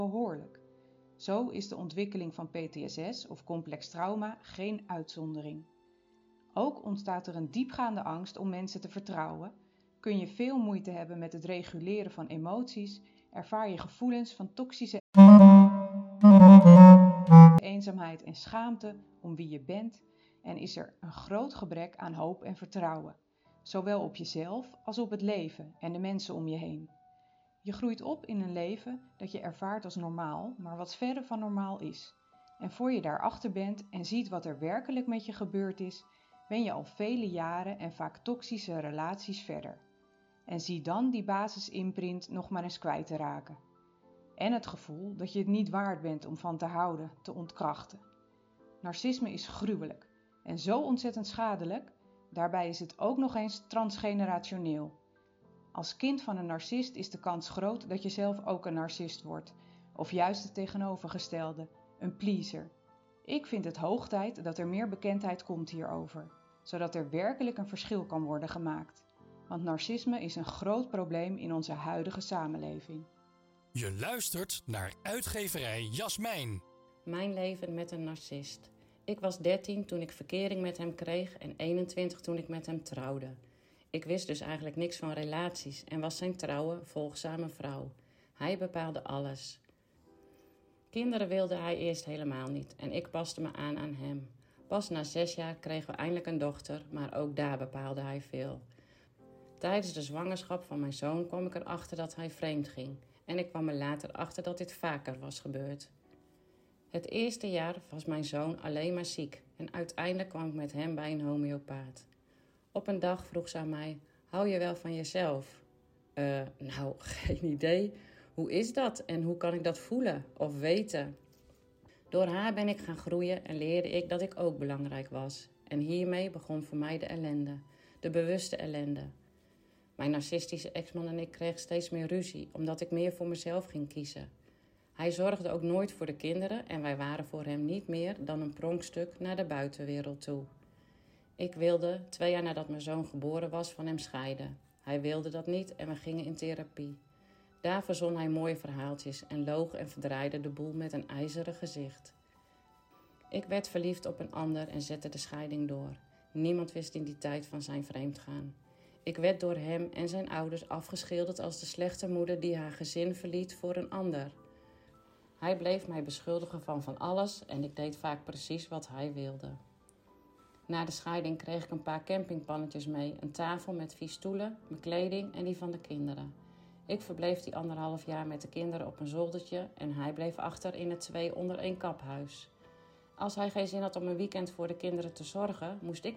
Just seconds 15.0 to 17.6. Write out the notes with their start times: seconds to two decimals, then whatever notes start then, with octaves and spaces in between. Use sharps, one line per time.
15.17 G3
15.29 G#3
15.39 G3
16.23 G#3
16.31 G3
16.40 F#3
16.48 G3
16.65 F3
16.76 F#3
17.30 E3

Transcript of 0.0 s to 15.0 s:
behoorlijk. Zo is de ontwikkeling van PTSS of complex trauma geen uitzondering. Ook ontstaat er een diepgaande angst om mensen te vertrouwen, kun je veel moeite hebben met het reguleren van emoties, ervaar je gevoelens van toxische